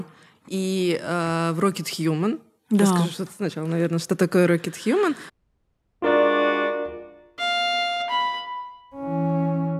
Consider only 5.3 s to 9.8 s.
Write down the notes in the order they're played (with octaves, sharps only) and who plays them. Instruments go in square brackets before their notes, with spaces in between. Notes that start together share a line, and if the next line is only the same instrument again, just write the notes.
[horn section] G#3 D4 F#4 [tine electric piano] F4 A#4 D5
[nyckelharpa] F5
B5
[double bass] E3 C#4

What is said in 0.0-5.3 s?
Да. И э, в Rocket Human, да. Расскажи что сначала, наверное, что такое Rocket Human.